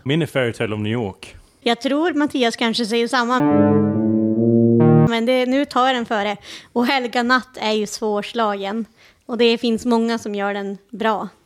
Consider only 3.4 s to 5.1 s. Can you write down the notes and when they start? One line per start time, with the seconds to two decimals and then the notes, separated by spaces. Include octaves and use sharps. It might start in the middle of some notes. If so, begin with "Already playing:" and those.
Already playing: D3
3.51 G#2
3.94 A2
4.37 A#2
4.79 D#3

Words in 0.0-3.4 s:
Min är Fairytale of New York. Jag tror Mattias kanske säger samma,